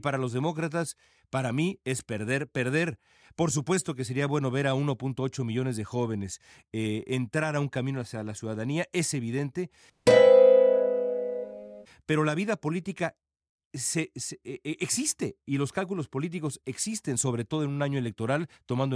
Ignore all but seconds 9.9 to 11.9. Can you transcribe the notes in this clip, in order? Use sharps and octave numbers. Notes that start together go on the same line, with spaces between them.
G#3 C4 B4 E5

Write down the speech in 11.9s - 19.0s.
pero la vida política se, e, e, existe y los cálculos políticos existen, sobre todo en un año electoral, tomando